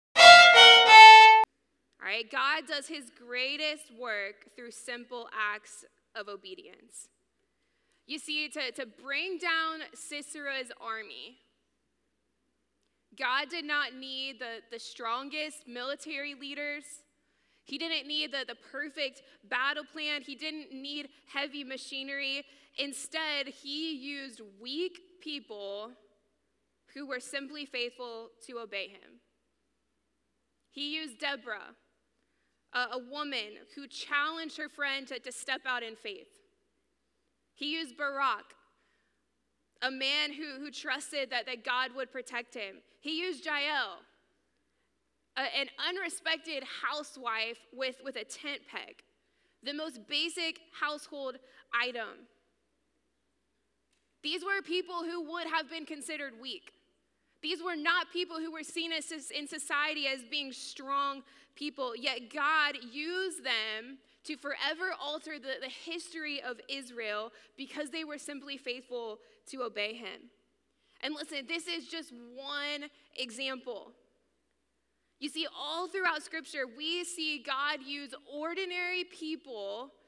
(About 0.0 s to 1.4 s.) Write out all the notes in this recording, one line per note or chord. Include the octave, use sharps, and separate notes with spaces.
E5 F5
A#4 F#5
A4